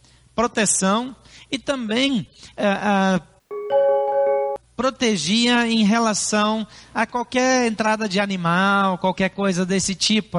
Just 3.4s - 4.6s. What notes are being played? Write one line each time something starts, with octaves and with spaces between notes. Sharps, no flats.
G#4
C#5 G#5
G#4
C#5 G#5
G#4